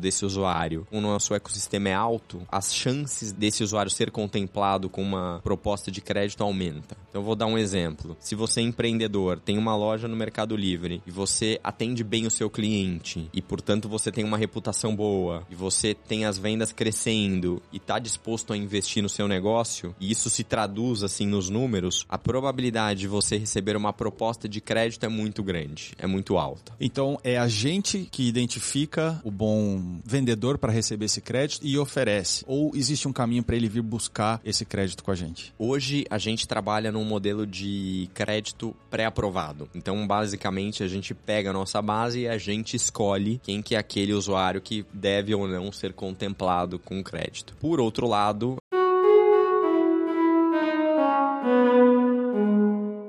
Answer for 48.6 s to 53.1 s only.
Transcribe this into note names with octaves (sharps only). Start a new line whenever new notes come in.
F#4
G#4
F#4
E4
E4
D#4
C#4
B3
G#3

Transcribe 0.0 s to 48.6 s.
desse usuário no nosso ecossistema é alto, as chances desse usuário ser contemplado com uma proposta de crédito aumenta. Então, eu vou dar um exemplo exemplo, se você é empreendedor, tem uma loja no Mercado Livre e você atende bem o seu cliente e, portanto, você tem uma reputação boa e você tem as vendas crescendo e está disposto a investir no seu negócio e isso se traduz assim nos números, a probabilidade de você receber uma proposta de crédito é muito grande, é muito alta. Então, é a gente que identifica o bom vendedor para receber esse crédito e oferece ou existe um caminho para ele vir buscar esse crédito com a gente? Hoje a gente trabalha num modelo de crédito pré-aprovado. Então, basicamente, a gente pega a nossa base e a gente escolhe quem que é aquele usuário que deve ou não ser contemplado com crédito. Por outro lado,